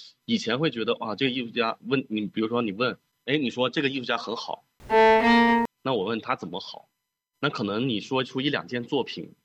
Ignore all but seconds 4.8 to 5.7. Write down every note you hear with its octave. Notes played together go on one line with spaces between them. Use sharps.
A3
A#3